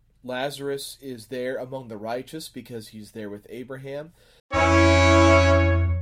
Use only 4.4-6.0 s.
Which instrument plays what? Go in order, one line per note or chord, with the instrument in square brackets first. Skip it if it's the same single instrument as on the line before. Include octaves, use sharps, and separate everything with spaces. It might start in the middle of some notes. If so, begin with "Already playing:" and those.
[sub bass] F2 [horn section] E3 C#5 [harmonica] C#4 E4